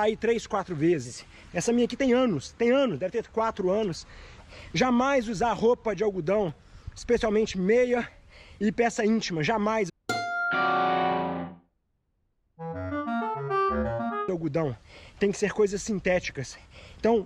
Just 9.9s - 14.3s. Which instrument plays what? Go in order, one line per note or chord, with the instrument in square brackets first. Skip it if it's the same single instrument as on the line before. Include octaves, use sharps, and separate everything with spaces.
[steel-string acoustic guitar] F5
[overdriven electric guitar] F2 D5 [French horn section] C#3 F#4
[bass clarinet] E3
F#2
D4
A#3
A4
C#3
G4
D2
A#2
A#3
G#4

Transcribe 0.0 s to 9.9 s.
aí 3, 4 vezes. Essa minha aqui tem anos, tem anos, deve ter 4 anos. Jamais usar roupa de algodão, especialmente meia e peça íntima, jamais